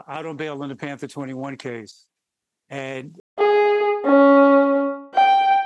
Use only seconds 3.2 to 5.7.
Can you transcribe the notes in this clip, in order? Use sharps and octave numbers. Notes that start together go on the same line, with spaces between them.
G#4
C#4
G5